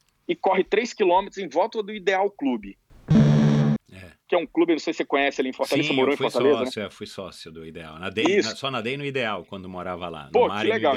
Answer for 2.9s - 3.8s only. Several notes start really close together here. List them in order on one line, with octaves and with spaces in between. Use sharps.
D#3 A3 D3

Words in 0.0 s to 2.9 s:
e corre 3 quilômetros em volta do Ideal Clube.